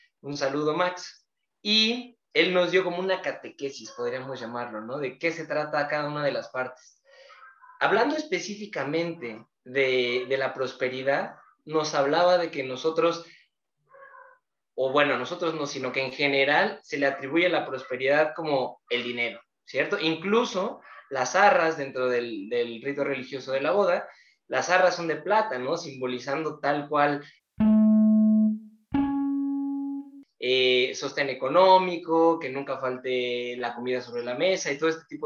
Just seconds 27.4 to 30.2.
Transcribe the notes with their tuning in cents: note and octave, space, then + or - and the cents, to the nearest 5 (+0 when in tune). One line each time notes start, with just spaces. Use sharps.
A3 -30
C#4 +5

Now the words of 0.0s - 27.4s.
un saludo Max, y él nos dio como una catequesis, podríamos llamarlo, ¿no? De qué se trata cada una de las partes. Hablando específicamente de, la prosperidad, nos hablaba de que nosotros, o bueno, nosotros no, sino que en general se le atribuye la prosperidad como el dinero, ¿cierto? Incluso las arras dentro del, rito religioso de la boda, las arras son de plata, ¿no? Simbolizando tal cual